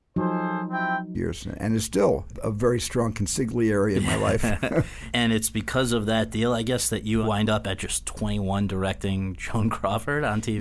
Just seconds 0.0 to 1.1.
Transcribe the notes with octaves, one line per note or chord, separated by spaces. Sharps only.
F3 F#3 D#4 G#4 A4 C5
C4 E4 G5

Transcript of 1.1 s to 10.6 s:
years, and is still a very strong consigliere in my life. and it's because of that deal, I guess, that you wind up at just 21 directing Joan Crawford on TV.